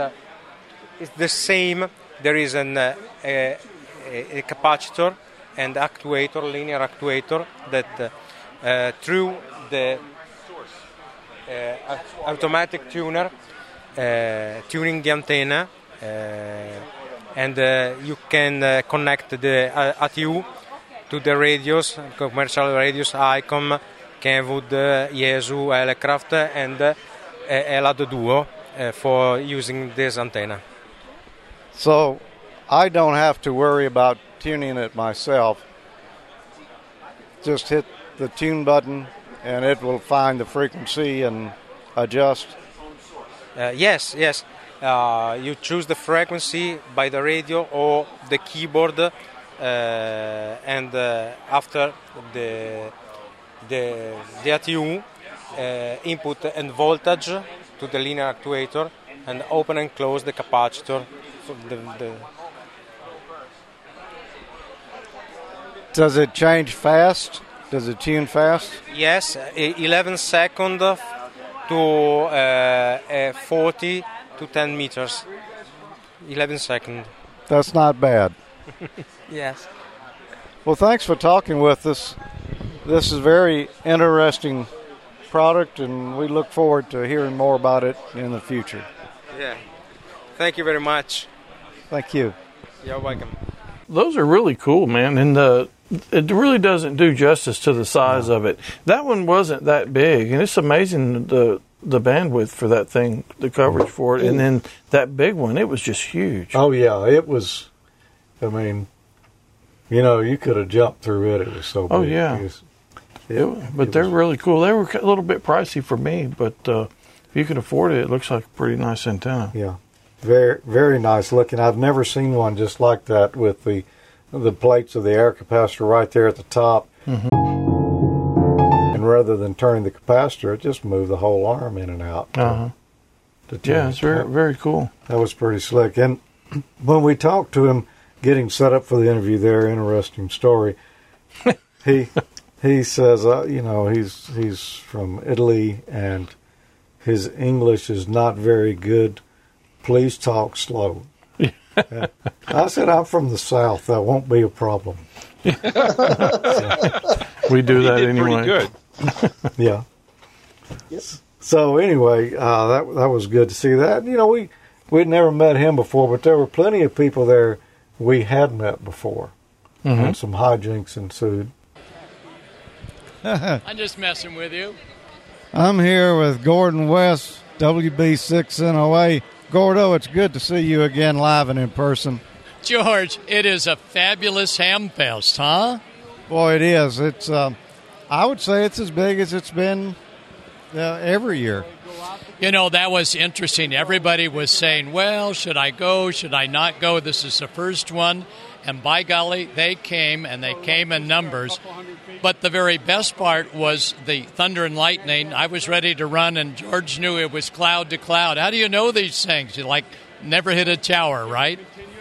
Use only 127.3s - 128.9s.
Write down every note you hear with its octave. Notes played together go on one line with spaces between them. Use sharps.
F#1 G#5
F2 D3
F#1
F2 D3
G#5
A5